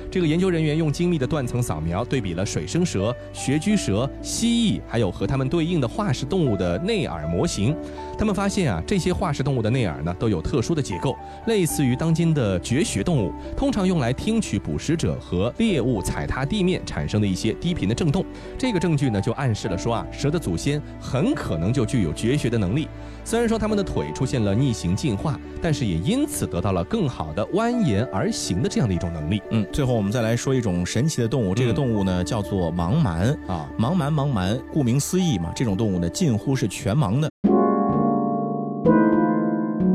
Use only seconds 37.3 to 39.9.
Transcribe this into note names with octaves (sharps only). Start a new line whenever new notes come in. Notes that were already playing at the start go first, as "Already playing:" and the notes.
G3 G#3 A#3 C#4 F4 F#4
D3 A#3
E3 A3 D#4 E4 B4 C5
F4
F#3